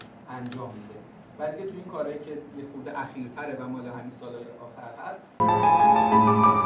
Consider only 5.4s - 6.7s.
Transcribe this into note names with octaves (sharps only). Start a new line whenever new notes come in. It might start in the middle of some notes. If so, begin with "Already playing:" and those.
Already playing: A2 F3 G#3 B5
A5
G#5
G#5
A5
A2 G#3 B5
D6
D6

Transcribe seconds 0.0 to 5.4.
انجام میده. و دیگه تو این کارهایی که یه خورده اخیرتره و مال همین سالهای آخر هست